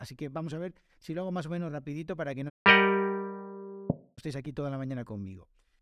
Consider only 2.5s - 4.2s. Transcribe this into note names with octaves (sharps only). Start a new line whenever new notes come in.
G3 G4 A#4 D#5 F#5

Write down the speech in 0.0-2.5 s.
Así que vamos a ver si lo hago más o menos rapidito para que no